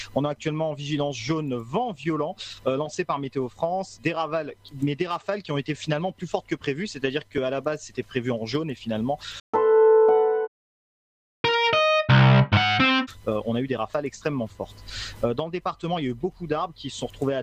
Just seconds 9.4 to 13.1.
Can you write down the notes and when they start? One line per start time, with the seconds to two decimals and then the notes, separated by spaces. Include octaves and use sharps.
9.53 A4 B4 C6
10.08 F#5
11.45 A#4
11.73 D#5
12.09 C2
12.53 G#2 F#5
12.80 C4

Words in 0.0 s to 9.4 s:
On est actuellement en vigilance jaune vent violent euh, lancé par Météo France. Des rafales, mais des rafales qui ont été finalement plus fortes que prévu. C'est-à-dire qu'à la base, c'était prévu en jaune et finalement,